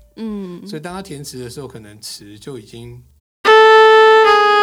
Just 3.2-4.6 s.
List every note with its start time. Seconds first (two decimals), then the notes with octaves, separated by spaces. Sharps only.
3.45 A4
4.25 G#4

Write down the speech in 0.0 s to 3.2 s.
嗯，所以当他填词的时候，可能词就已经